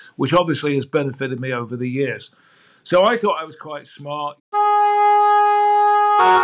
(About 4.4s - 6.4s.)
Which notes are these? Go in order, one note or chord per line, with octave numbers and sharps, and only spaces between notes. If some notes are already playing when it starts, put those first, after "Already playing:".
G#4
F#4 A#4 C#6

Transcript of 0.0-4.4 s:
which obviously has benefited me over the years. So I thought I was quite smart.